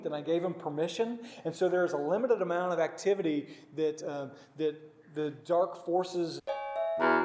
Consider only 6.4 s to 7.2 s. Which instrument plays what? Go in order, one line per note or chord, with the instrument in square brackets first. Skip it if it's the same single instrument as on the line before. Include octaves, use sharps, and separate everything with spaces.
[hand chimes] C#5 D#5 G#5
E5
[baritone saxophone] E2 [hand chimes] F#4 F#5 A#5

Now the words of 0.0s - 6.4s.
and I gave him permission. And so there is a limited amount of activity that, uh, that the dark forces